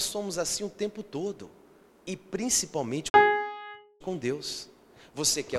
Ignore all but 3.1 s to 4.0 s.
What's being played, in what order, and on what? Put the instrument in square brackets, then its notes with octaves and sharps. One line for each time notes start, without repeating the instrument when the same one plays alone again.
[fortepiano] G#4